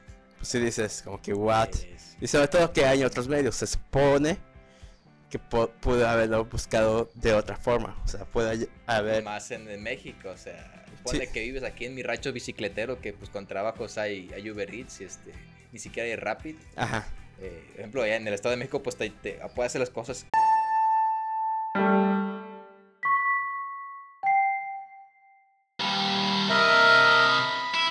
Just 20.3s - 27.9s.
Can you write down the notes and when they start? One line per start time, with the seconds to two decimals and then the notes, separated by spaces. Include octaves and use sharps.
20.34 A5
21.75 G3 A3
23.03 C#6 B6
24.23 G5 C7
25.80 D#2 G3
26.49 C3 A#4 D#5 E5 A#5
27.28 B5
27.74 E4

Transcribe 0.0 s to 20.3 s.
pues si dices como que what? Y sobre todo que hay otros medios, se supone que pudo haberlo buscado de otra forma, o sea, puede haber más en, México, o sea, pone que vives aquí en mi rancho bicicletero que pues con trabajos hay, hay Uber Eats y este ni siquiera hay Rapid. Ajá. Eh, por ejemplo, allá en el Estado de México, pues te, puedes hacer las cosas